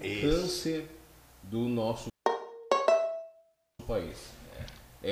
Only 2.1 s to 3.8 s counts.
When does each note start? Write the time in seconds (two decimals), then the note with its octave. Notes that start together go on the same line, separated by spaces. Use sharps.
2.26 A#4
2.71 C#5
2.88 E5